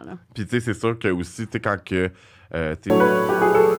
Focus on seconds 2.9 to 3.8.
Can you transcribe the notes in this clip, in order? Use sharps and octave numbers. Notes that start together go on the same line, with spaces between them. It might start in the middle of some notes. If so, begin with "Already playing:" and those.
Already playing: A2 F#3 A3 D4 C#5
B4
G4
G#4
A4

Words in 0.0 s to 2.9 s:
Là. Puis, tu sais, c'est sûr que aussi, tu sais, quand que. euh,